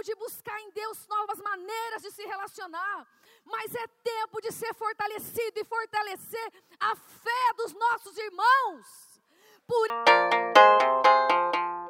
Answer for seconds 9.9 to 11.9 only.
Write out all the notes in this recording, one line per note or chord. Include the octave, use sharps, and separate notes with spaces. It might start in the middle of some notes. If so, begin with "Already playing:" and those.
Already playing: A#3
F3 A#4 D5
A#3
G#3 G#4 C5
C3
C3 G#4 C5
F3
F3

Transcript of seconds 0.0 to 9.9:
de buscar em Deus novas maneiras de se relacionar. Mas é tempo de ser fortalecido e fortalecer a fé dos nossos irmãos. Por